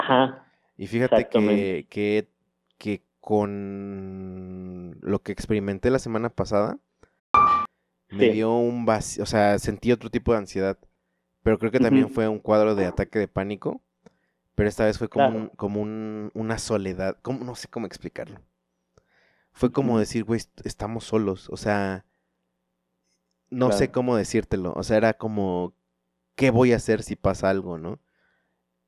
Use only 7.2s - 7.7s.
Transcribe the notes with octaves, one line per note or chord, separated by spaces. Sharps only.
D6